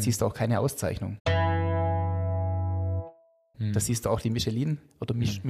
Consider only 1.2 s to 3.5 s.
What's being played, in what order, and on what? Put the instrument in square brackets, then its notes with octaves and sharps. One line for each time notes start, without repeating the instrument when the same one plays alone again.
[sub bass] F#2 [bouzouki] E3